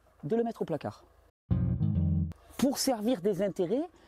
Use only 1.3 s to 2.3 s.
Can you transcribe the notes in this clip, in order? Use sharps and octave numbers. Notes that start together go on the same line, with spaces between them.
B1 F2 G#2 F3
G#2 D#3
F2 D#3 G3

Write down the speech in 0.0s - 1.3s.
de le mettre au placard.